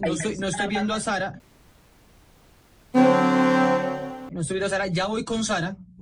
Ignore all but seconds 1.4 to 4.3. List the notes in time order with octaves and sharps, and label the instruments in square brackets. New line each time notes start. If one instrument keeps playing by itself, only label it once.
[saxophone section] D3 F#3 C4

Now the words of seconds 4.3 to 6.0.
No estoy viendo a Sara. Ya voy con Sara